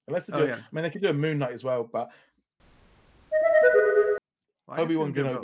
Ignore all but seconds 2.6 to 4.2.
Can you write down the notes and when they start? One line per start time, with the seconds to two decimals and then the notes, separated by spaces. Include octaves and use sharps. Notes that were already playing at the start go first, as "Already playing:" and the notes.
3.32 D#5
3.43 E5
3.53 D#5
3.63 B4
3.74 G#4
3.85 G#4
3.95 G#4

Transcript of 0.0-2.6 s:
Unless they do, Oh, yeah. I mean, they could do a Moon Knight as well, but